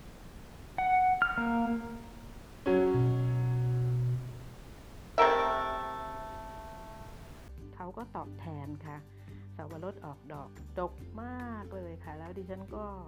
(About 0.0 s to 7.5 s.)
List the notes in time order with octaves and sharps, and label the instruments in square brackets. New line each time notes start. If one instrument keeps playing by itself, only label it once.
[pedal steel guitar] F#5
F6
A#3
[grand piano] F#3 C#4
[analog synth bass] B2
[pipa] C3 A3 A#4 E5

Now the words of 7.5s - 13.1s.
เขาก็ตอบแทนค่ะสาวรสออกดอกดกมากเลยค่ะ แล้วดิฉันก็